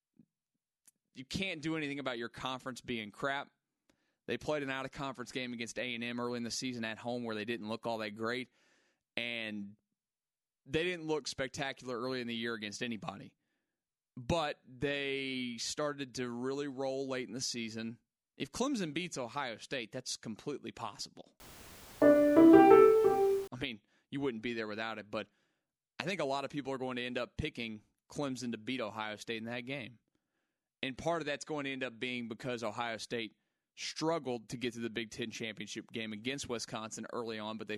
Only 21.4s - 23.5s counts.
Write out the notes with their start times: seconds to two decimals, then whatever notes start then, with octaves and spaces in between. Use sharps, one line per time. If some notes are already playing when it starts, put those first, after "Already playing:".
22.02 D4
22.36 E4
22.53 G4
22.71 A4
23.04 G4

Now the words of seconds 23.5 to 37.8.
I mean, you wouldn't be there without it, but I think a lot of people are going to end up picking Clemson to beat Ohio State in that game. And part of that's going to end up being because Ohio State struggled to get to the Big Ten championship game against Wisconsin early on, but they